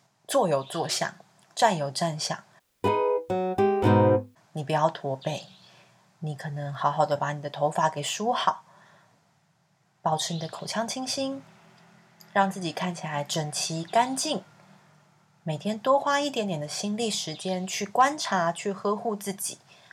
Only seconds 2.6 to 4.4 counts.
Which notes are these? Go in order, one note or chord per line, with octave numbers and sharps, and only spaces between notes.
D#4 F4 G#4 B4
F#3
G#3 G4
G#2 B2 D#4 C5